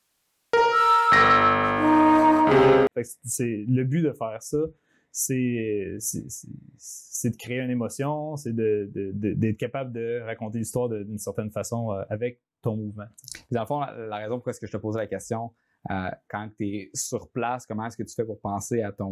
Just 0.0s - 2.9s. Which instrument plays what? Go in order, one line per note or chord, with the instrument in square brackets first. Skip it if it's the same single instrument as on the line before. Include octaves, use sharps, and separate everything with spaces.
[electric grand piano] A#4
[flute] E6
[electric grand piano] G1 A#6
[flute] D#4
[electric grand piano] C#2 C3 [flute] G#4